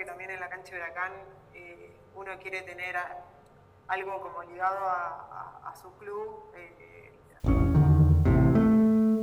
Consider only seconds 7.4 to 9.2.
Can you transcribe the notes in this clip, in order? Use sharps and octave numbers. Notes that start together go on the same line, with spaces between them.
E1 A1 C#4
E2 D3 D#3
A1 A2 C3
A3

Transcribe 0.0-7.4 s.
que también en la cancha de Huracán eh, uno quiere tener... Algo como ligado a, su club,